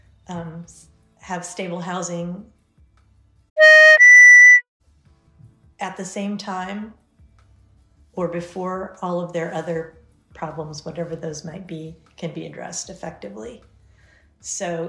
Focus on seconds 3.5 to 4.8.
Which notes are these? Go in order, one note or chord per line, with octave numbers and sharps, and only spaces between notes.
D#5
B6